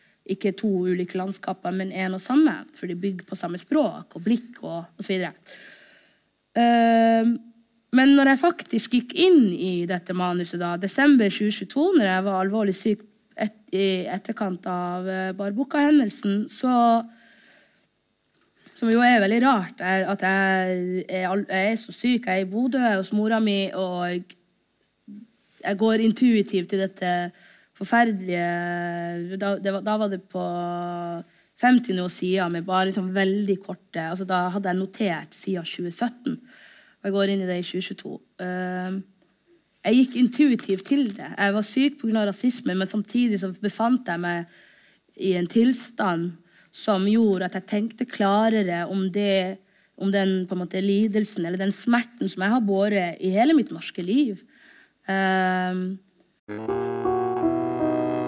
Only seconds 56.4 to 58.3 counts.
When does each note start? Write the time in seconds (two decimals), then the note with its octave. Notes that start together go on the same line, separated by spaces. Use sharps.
56.49 G#2
56.58 A2
56.68 A#2 G4
57.05 F#4
57.36 A#2
57.42 B2 E4
57.80 D#4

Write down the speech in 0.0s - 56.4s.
ikke to ulike landskaper, men én og samme. For de bygger på samme språk og blikk og osv. Uh, men når jeg faktisk gikk inn i dette manuset, da, desember 2022, når jeg var alvorlig syk et, i etterkant av uh, Barboka-hendelsen, så Som jo er veldig rart, at jeg er, jeg er så syk. Jeg er i Bodø hos mora mi, og jeg går intuitivt til dette forferdelige Da, det da var det på 50 noen sider med bare liksom veldig korte altså Da hadde jeg notert siden 2017. Og jeg går inn i det i 2022. Eh, jeg gikk intuitivt til det. Jeg var syk pga. rasisme, men samtidig så befant jeg meg i en tilstand som gjorde at jeg tenkte klarere om det om den måte lidelsen eller den smerten som jeg har båret i hele mitt norske liv. Um,